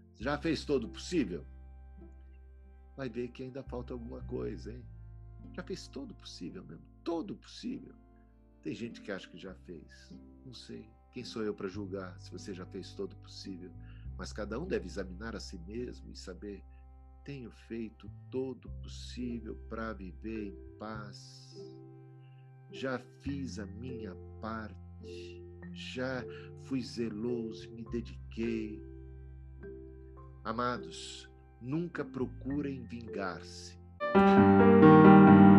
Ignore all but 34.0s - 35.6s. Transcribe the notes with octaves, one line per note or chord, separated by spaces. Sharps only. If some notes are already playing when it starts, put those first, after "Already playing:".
Already playing: D5
G3
G2
A#3
D#3
G3
G2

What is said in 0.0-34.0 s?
Já fez todo o possível? Vai ver que ainda falta alguma coisa, hein? Já fez todo o possível mesmo, todo o possível. Tem gente que acha que já fez. Não sei. Quem sou eu para julgar se você já fez todo o possível? Mas cada um deve examinar a si mesmo e saber: tenho feito todo o possível para viver em paz. Já fiz a minha parte. Já fui zeloso, me dediquei. Amados, nunca procurem vingar-se.